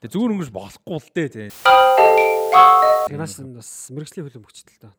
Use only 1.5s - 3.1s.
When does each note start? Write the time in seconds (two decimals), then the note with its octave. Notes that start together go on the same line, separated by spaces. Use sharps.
1.65 C5 G5 B5 D#6 F6 F#7
1.97 G4 A4 D#5 F5 A5
2.18 D7
2.52 F5 F#5 C#6 D#6 E6
2.82 D#5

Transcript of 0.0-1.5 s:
Тэгээ зүгээр өнгөрч болохгүй л дээ тий.